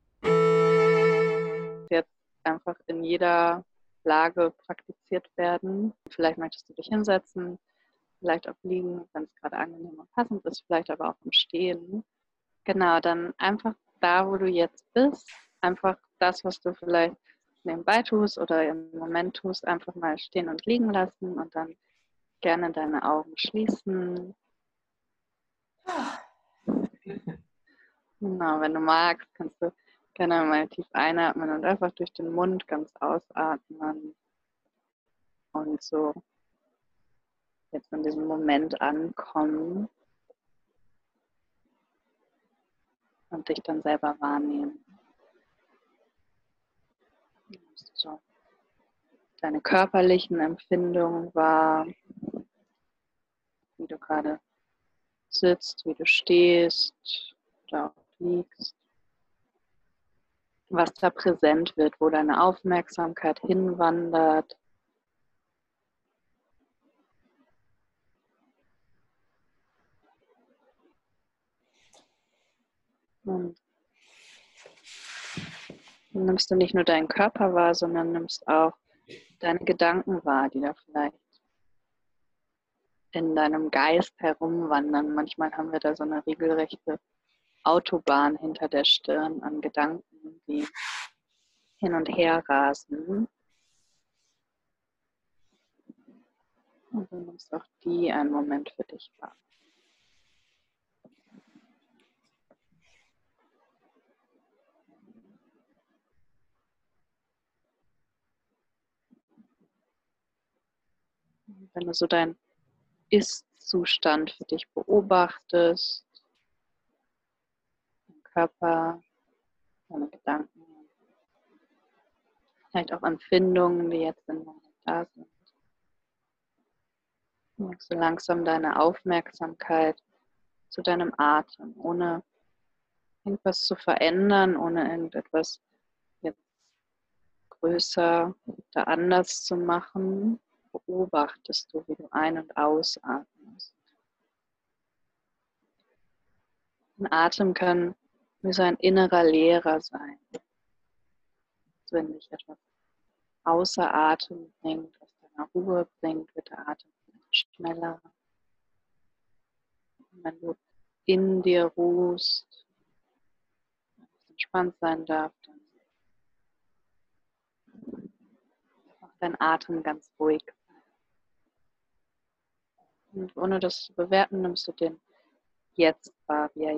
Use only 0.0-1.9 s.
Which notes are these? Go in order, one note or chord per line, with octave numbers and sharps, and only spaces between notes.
E3 A4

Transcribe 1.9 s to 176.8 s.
jetzt einfach in jeder Lage praktiziert werden. Vielleicht möchtest du dich hinsetzen, vielleicht auch liegen, wenn es gerade angenehm und passend ist, vielleicht aber auch im Stehen. Genau, dann einfach da, wo du jetzt bist, einfach das, was du vielleicht nebenbei tust oder im Moment tust, einfach mal stehen und liegen lassen und dann gerne deine Augen schließen. Genau, wenn du magst, kannst du gerne mal tief einatmen und einfach durch den Mund ganz ausatmen und so jetzt in diesem Moment ankommen und dich dann selber wahrnehmen. So deine körperlichen Empfindungen wahr, wie du gerade sitzt, wie du stehst auch liegst, was da präsent wird, wo deine Aufmerksamkeit hinwandert. Und nimmst du nicht nur deinen Körper wahr, sondern nimmst auch deine Gedanken wahr, die da vielleicht in deinem Geist herumwandern. Manchmal haben wir da so eine regelrechte Autobahn hinter der Stirn an Gedanken, die hin und her rasen. Und du nimmst auch die einen Moment für dich wahr. Wenn du so deinen Ist-Zustand für dich beobachtest, deinen Körper, deine Gedanken, vielleicht auch Empfindungen, die jetzt im Moment da sind. Merkst du langsam deine Aufmerksamkeit zu deinem Atem, ohne irgendwas zu verändern, ohne irgendetwas jetzt größer oder anders zu machen, beobachtest du, wie du ein- und ausatmest. Ein Atem kann wie so ein innerer Lehrer sein. Also wenn dich etwas außer Atem bringt, aus deiner Ruhe bringt, wird der Atem schneller. Und wenn du in dir ruhst, entspannt sein darf, dann auch dein Atem ganz ruhig und ohne das zu bewerten, nimmst du den jetzt wahr, wie er